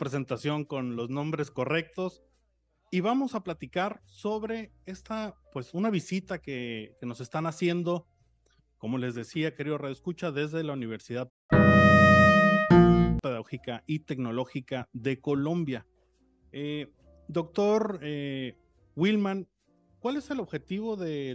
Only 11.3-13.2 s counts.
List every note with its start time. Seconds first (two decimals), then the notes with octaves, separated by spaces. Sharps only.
11.52 F#2 B2 D3 E3 G3 G#3 D#5
12.70 A#1 E3 F3 A#3